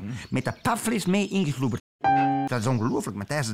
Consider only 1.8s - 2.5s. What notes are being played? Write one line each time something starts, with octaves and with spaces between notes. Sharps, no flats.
C#3 G5